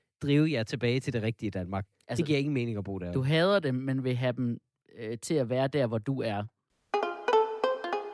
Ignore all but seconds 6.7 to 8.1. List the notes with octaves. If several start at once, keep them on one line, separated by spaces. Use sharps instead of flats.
G#4
F4
B4
A4
C5
F4
G#4